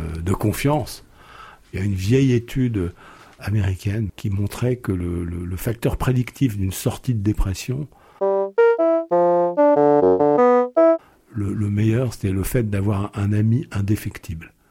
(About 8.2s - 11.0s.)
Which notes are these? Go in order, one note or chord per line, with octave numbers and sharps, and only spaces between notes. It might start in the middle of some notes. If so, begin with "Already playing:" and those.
G3
A#4
E4
F3
D4
D3
F#2
D3
B3
E4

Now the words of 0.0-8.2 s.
de confiance. Il y a une vieille étude américaine qui montrait que le, facteur prédictif d'une sortie de dépression,